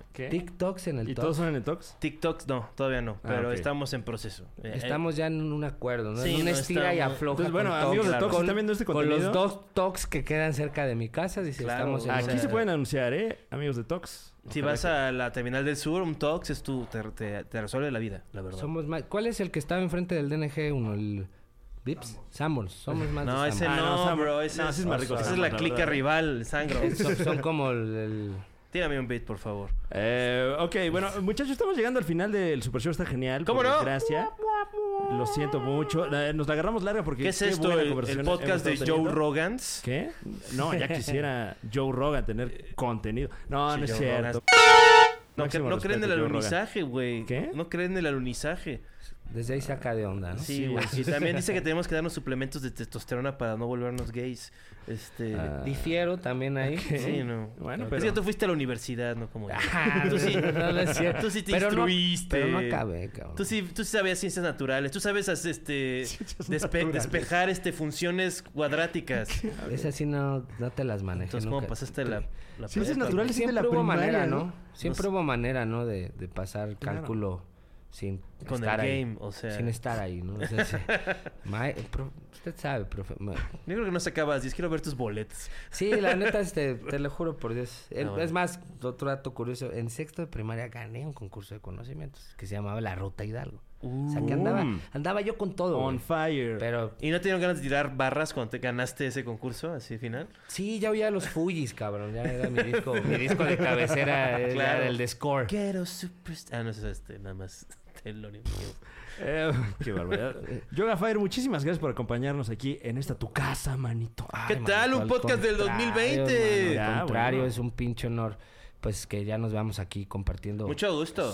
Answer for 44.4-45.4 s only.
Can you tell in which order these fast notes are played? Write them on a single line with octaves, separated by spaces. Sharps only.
F#5 A#4 A4